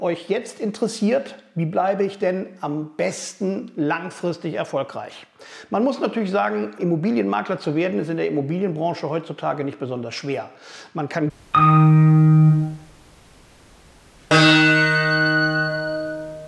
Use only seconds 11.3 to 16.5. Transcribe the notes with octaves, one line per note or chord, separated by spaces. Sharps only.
D#3 D#6
D#3 F#6